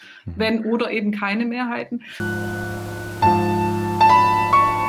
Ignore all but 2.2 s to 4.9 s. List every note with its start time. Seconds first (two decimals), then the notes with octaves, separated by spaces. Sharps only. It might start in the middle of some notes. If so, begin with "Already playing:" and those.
Already playing: G#2 F3 F#6
3.22 G#2 F3 A5
4.01 A5
4.09 B5
4.53 C#6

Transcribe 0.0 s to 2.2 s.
Mhm. Wenn oder eben keine Mehrheiten.